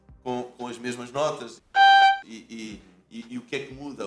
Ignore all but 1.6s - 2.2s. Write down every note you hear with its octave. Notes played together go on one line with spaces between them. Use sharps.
G5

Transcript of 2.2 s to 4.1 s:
E, e, e, e, o que é que muda?